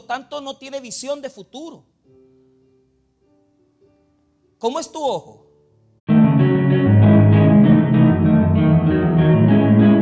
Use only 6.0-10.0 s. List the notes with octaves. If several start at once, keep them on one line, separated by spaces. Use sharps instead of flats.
D#3 A3
C#3
F#3 C#4
C#3
F#3 C#4
G#2
D#3 G#3 C#4 E4
G#2
D#3 G#3 C#4 E4
C3
E3 A3 D#4
C3
E3 A3 D#4
F#2
D#3 A3
F#2
D#3 A3
E2
D#3 F#3
E2
D#3 F#3
A2
G#3 C#4 E4
A2
G#3 C#4 E4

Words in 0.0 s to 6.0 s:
tanto no tiene visión de futuro. ¿Cómo es tu ojo?